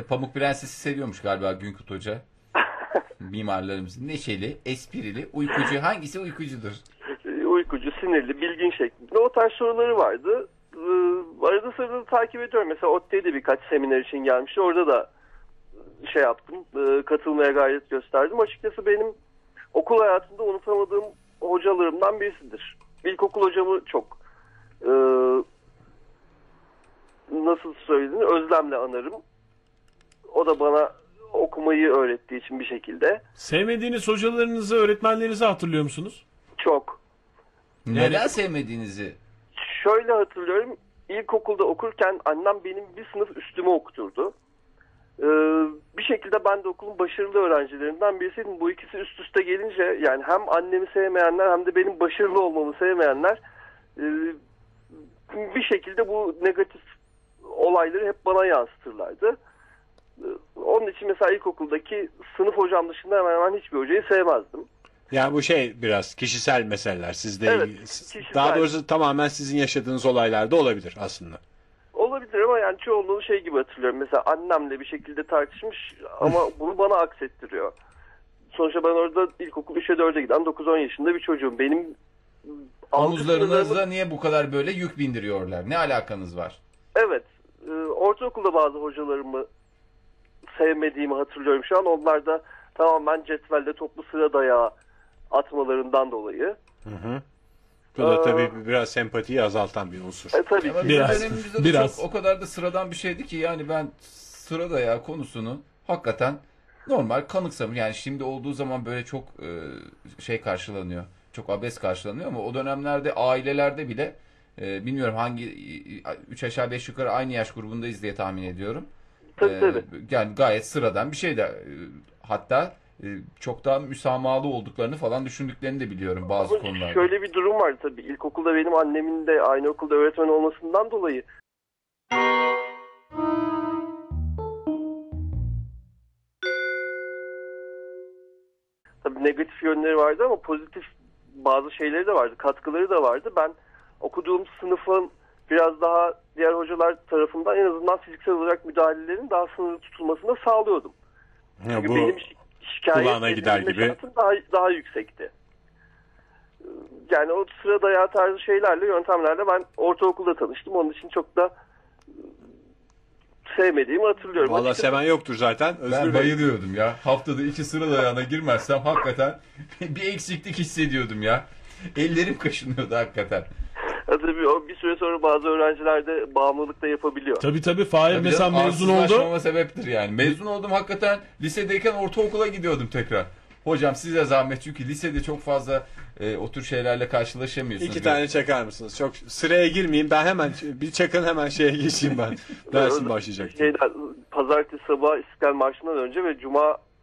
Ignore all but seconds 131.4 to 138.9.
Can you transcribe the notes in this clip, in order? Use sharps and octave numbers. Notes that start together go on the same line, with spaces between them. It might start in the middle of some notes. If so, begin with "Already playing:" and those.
B3 G4 A#4 B4 D#5 C#6 C7
D#4 E4
D#2
A4
D#4
E2
A#1
F#4 C5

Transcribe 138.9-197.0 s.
tabii negatif yönleri vardı ama pozitif bazı şeyleri de vardı. Katkıları da vardı. Ben okuduğum sınıfın biraz daha diğer hocalar tarafından en azından fiziksel olarak müdahalelerin daha sınırlı tutulmasını sağlıyordum. Ya Çünkü bu benim şi- şikayet kulağına gider gibi. daha, daha yüksekti. Yani o sıra dayağı tarzı şeylerle, yöntemlerle ben ortaokulda tanıştım. Onun için çok da sevmediğimi hatırlıyorum. Valla Açıkçası seven yoktur zaten. Özgür Ben bayılıyordum ya. Haftada iki sıra dayağına girmezsem hakikaten bir eksiklik hissediyordum ya. Ellerim kaşınıyordu hakikaten. Tabii o bir süre sonra bazı öğrenciler de bağımlılık da yapabiliyor. Tabii tabii Fahir mesela mezun oldu. sebeptir yani. Mezun oldum hakikaten lisedeyken ortaokula gidiyordum tekrar. Hocam size zahmet çünkü lisede çok fazla e, o tür şeylerle karşılaşamıyorsunuz. İki tane çakar mısınız? Çok sıraya girmeyeyim. Ben hemen bir çakın hemen şeye geçeyim ben. Dersim başlayacak. Şeyden, pazartesi sabah İstiklal Marşı'ndan önce ve cuma